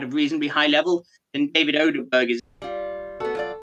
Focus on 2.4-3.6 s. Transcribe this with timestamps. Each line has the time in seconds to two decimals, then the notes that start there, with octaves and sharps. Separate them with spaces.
2.62 G3 F4
3.20 B3 F#4 A4
3.35 F#3 F4 D5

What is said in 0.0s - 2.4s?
a reasonably high level, then David Oderberg is